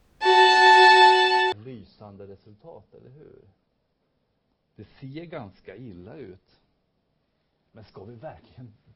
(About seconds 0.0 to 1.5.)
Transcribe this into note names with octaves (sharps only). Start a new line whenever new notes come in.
F#4 A5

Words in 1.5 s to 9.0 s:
lysande resultat, eller hur? Det ser ganska illa ut. Men ska vi verkligen